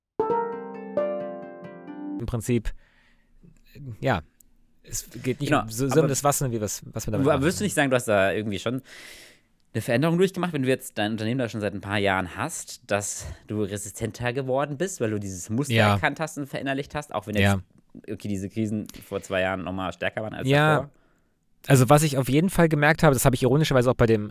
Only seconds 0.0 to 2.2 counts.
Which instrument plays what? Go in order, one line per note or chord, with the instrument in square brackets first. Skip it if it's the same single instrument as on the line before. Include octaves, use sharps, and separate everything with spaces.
[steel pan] A4
[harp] G3 [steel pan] A#4
[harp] C4
A4
[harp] F4 [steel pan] D5
[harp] G3
C4
G3
D4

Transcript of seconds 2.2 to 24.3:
im Prinzip, äh, ja, es geht nicht Genau, um so, so aber- das Was, sondern wie was, was wir damit Aber machen. würdest du nicht sagen, du hast da irgendwie schon eine Veränderung durchgemacht, wenn du jetzt dein Unternehmen da schon seit ein paar Jahren hast, dass du resistenter geworden bist, weil du dieses Muster Ja. erkannt hast und verinnerlicht hast, auch wenn Ja. jetzt okay, diese Krisen vor zwei Jahren nochmal stärker waren als Ja. davor? Also was ich auf jeden Fall gemerkt habe, das habe ich ironischerweise auch bei dem,